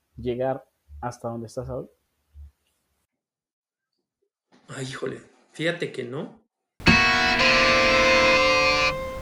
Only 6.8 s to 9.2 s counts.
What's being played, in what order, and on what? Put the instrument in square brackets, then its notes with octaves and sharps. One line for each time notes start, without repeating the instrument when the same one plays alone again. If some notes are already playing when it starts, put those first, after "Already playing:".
[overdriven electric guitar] A#3 E4 [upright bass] B3 [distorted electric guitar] F#4
[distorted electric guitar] D3 [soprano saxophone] C5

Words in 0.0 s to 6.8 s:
llegar hasta donde estás hoy? Ay, híjole, fíjate que no.